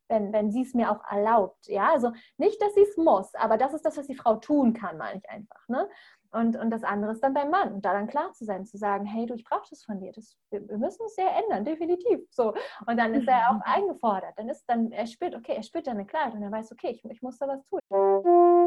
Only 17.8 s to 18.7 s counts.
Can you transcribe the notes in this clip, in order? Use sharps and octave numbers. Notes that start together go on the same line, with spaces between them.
G3
F4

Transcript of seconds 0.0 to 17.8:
wenn, wenn sie es mir auch erlaubt. Ja, also nicht, dass sie es muss, aber das ist das, was die Frau tun kann, meine ich einfach. Ne? Und, und das andere ist dann beim Mann. Und da dann klar zu sein, zu sagen, hey du, ich brauche das von dir. Das, wir, müssen es sehr ändern, definitiv. So. Und dann ist er auch eingefordert. Dann ist dann, er spürt, okay, er spürt deine Klarheit und er weiß, okay, ich, ich muss da was tun.